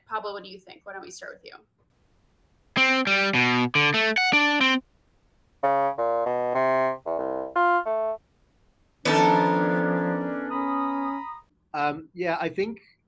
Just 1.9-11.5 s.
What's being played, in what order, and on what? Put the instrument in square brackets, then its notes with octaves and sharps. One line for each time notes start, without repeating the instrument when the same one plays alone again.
[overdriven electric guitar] C4
G3
B2
D3
A3
F#5
D4
C4
[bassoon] C#3
A#2
B2
C3
E2
C2
F4
A3
[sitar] D#3 A4 A#4 [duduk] F3 [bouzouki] B3 A5 [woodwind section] C#4 D4
[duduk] C#4 [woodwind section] A#5 B5 D#6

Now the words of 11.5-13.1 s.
Um, yeah, I think